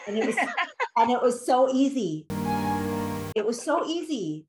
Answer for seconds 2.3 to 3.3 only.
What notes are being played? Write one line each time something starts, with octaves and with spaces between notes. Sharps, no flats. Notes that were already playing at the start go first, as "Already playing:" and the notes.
Already playing: G2 D#3 A#3
G#5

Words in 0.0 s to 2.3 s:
And it was- and it was so easy.